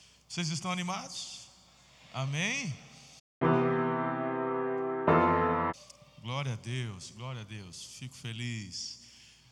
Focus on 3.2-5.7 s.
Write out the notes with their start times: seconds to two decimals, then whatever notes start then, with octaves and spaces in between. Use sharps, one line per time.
3.41 C3 E3 B3
5.07 F2 E3 B3 F4 A4